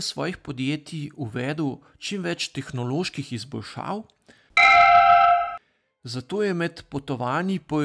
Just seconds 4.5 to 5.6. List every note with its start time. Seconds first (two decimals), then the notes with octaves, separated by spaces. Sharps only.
4.57 F5 G5 E6